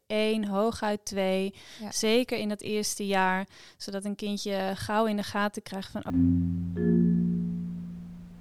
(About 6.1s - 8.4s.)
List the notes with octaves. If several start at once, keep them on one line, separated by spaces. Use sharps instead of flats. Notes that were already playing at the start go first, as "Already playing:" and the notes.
Already playing: F#2 F3 C4
F3 A#3 F4 G#4